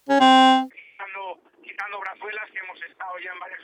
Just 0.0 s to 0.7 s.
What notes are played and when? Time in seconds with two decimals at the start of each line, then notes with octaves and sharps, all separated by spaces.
0.09 C#4
0.20 C4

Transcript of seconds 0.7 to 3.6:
quitando, quitando Brazuelas, que hemos estado ya en varias